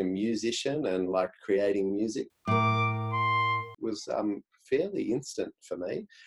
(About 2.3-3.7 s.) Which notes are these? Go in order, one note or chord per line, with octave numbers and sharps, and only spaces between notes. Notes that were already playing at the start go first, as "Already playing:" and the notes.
A2 A#4 D6
C6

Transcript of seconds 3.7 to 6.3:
was um, fairly instant for me.